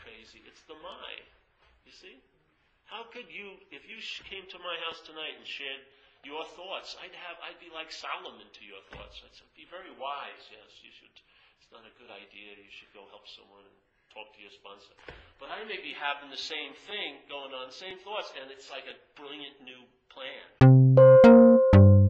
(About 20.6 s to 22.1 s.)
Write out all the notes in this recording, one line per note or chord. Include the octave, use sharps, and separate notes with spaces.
C3
C5
A#3
G2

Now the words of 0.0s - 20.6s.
crazy, it's the mind. You see? How could you, if you came to my house tonight and shared your thoughts, I'd have, I'd be like Solomon to your thoughts. I'd say, be very wise. Yes, you should. It's not a good idea. You should go help someone and talk to your sponsor. But I may be having the same thing going on, same thoughts, and it's like a brilliant new plan.